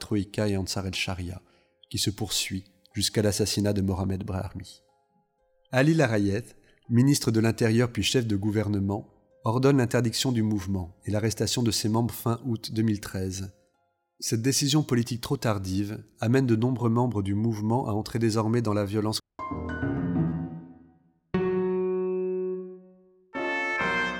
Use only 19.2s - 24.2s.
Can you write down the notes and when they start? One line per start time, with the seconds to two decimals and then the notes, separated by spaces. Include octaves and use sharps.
19.39 C6
19.51 E1
19.69 F#6
19.82 C#2
19.97 F2
20.15 E2
21.34 F#3
23.35 C#4 F4 A4 D#5
23.78 B1 A#4 C5 D7